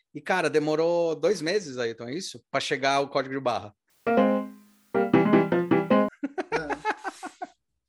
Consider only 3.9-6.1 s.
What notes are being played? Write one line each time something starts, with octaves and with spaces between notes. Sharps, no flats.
A#3
G#3 C4
G3 A#3
E3 G3
G#3
E3 G3
F3
E3 G3
G#3 C4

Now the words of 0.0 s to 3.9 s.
E, cara, demorou dois meses aí, então é isso? Para chegar o código de barra.